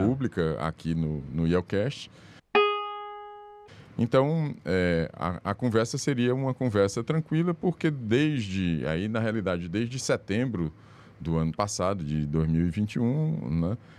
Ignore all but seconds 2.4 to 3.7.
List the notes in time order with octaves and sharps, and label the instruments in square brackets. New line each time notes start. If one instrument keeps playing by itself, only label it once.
[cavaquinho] G#4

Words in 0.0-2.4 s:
pública aqui no, no Yelcast.